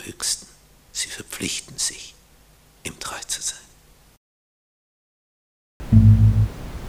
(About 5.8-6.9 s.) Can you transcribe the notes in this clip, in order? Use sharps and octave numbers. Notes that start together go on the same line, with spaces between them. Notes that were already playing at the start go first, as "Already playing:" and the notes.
A1 G#2 A3